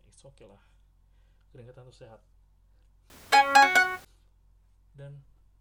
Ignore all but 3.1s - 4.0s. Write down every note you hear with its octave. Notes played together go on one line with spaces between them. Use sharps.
C#4 G#5
G#5
F#4
F#5